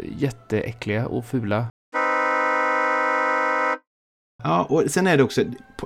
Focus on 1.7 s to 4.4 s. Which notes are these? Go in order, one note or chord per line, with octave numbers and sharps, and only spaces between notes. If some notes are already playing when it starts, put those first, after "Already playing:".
C4 D#4 B4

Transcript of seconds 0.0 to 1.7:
jätteäckliga och fula.